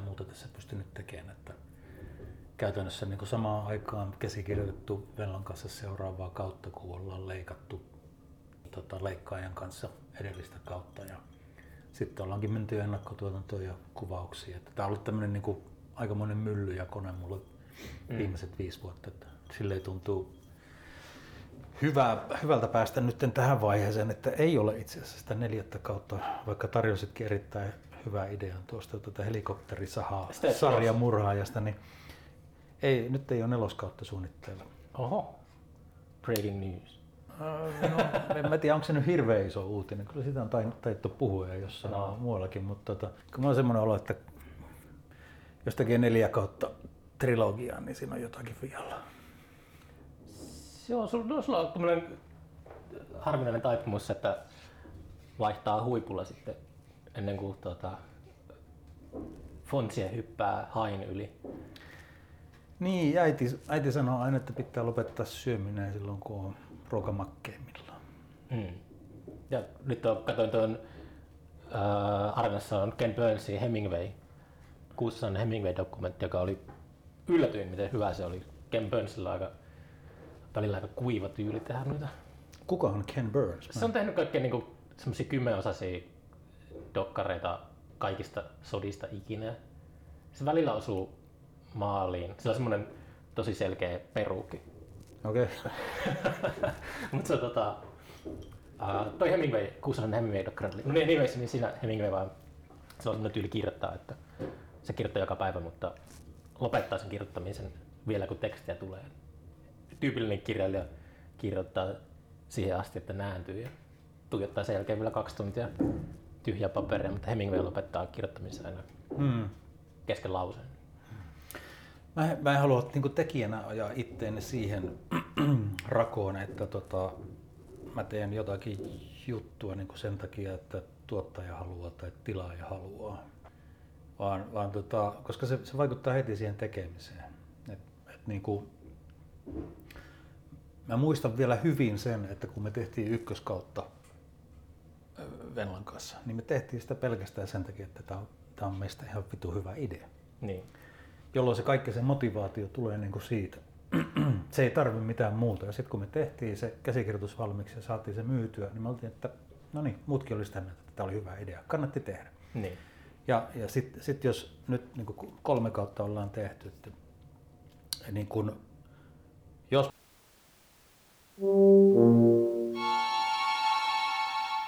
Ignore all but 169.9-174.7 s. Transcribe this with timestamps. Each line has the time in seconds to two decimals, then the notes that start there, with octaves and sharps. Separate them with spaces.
171.40 G3
171.94 A#2
172.78 G5 A5 A#5 C#6 E6 F6